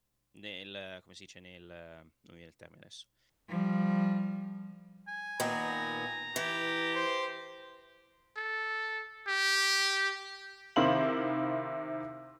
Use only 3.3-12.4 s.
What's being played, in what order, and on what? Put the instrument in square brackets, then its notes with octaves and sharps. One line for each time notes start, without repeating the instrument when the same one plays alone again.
[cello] F3 G3
[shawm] G#5
[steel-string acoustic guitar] A#2 D#3 B3 [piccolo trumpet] A#5
[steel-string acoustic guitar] E3 [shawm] G4
[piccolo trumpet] C5
[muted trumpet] A4
G4
[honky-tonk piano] C3 D#3 E4 C5 F5 F#7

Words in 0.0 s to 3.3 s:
nel, come si dice nel non mi viene il termine adesso